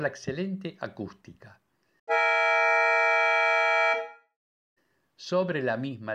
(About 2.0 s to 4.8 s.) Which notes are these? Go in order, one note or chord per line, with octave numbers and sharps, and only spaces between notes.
A#4 E5 G#5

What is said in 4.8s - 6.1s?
Sobre la misma,